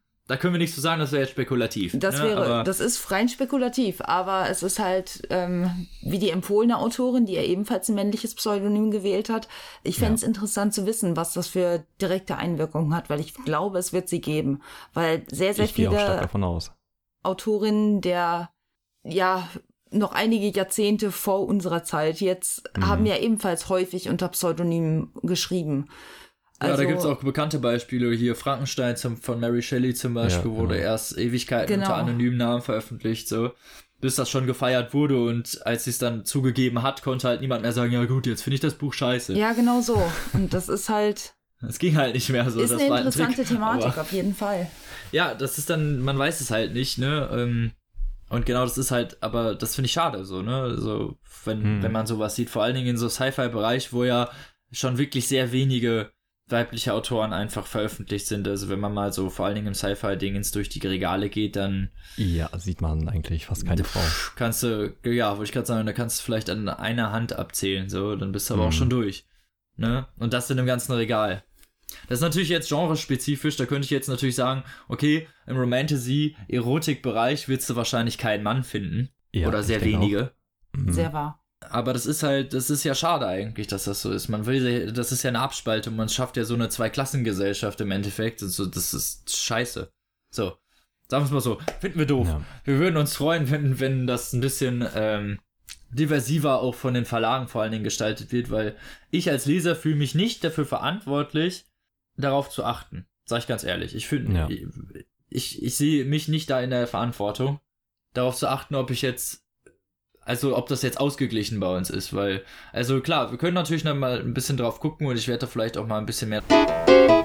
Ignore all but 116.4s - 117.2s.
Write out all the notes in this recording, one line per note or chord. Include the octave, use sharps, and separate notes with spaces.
D4 E4 F#4 G#4
E2
C#4 F#4 G4 C5
E4 G#4